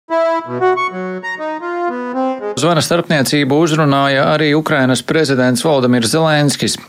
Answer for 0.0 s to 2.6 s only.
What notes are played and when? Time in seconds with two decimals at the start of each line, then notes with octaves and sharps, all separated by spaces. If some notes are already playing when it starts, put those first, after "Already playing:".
0.10 E4
0.47 B2
0.61 F#4
0.77 C#6
0.92 F#3
1.24 A#5
1.39 D#4
1.61 F4
1.89 B3
2.14 C4
2.41 G#3